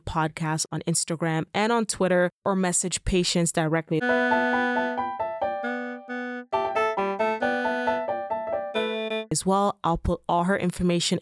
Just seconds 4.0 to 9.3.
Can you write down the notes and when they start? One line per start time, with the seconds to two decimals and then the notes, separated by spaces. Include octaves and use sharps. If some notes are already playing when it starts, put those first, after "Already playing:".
Already playing: B3
4.09 B4 E5
4.31 E5 A5
4.53 G5 B5
4.76 E5 A5
4.98 G5 B5
5.19 E5 A5
5.42 D5 G5
5.64 B3
6.09 B3
6.53 G4 E5 A5
6.65 G5
6.75 A4 E5 A5
6.97 G3 G5 B5
7.19 A3 E5 A5
7.41 B3 D5 G5
7.64 E5 A5
7.87 E5 A5
8.08 D5 G5
8.30 E5 A5
8.47 E5
8.52 D5 G5
8.75 A3 B4 E5
9.10 A3